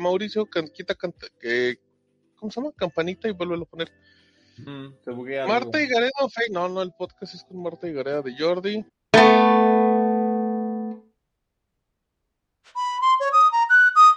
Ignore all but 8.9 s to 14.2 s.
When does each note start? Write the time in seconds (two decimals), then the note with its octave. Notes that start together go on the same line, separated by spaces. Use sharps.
9.14 A3 B3
12.76 B5
13.02 C6
13.20 C#5
13.33 D#6
13.52 A#5
13.70 F#6
13.96 D#6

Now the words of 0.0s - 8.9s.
Mauricio, can- quita ¿cómo se llama? Campanita y vuelve a poner. Marta y Gareda, Fe- no, no, el podcast es con Marta y Gareda de Jordi.